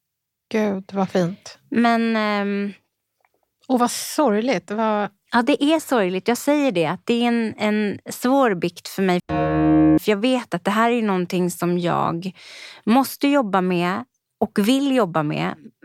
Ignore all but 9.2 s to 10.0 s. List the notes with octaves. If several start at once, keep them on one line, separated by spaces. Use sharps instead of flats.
D#2